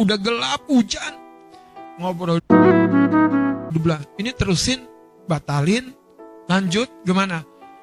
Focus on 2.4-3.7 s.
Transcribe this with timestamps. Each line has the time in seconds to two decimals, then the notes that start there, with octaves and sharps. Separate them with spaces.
2.50 A2 F#3 B3 D#4
2.65 F#4
2.71 E4
2.91 C#4
3.11 D#4
3.31 C#4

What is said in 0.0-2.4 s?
udah gelap, hujan. Ngobrol